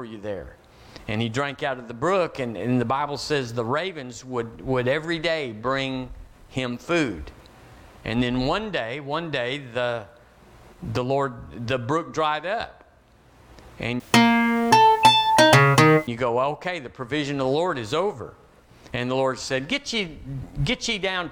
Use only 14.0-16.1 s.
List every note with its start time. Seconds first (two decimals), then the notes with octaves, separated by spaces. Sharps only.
14.14 A#3
14.72 A4
15.05 A5
15.38 D#4
15.53 C#3
15.78 D#3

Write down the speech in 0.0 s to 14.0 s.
you there and he drank out of the brook and, and the bible says the ravens would, would every day bring him food. And then one day one day the the lord the brook dried up. And